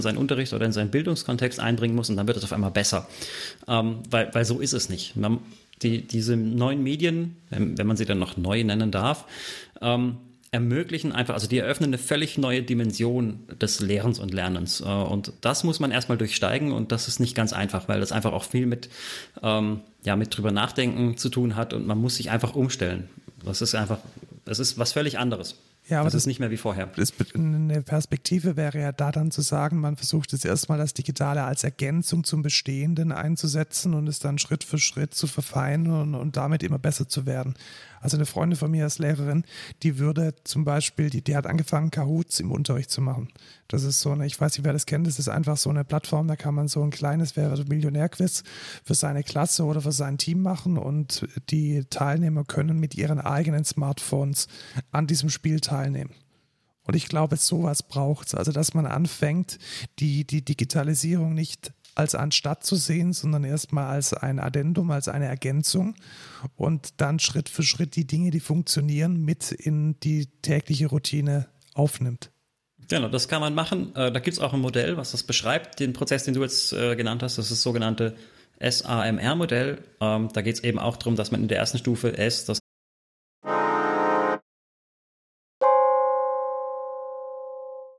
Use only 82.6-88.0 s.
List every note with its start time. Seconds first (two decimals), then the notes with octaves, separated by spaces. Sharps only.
83.45 D3 F3 G#3 C4 D#4
85.61 C5 C#5 G#5 C6